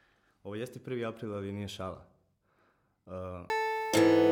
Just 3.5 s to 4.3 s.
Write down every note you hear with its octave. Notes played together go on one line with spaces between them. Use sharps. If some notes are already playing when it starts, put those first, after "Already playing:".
Already playing: A4
G#2 E3 B3